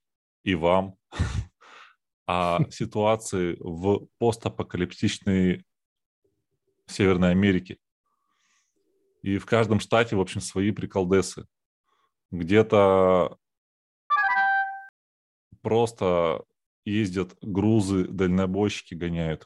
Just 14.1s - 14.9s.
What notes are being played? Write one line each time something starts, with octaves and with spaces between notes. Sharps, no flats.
D6
G#5
G5
B5
G5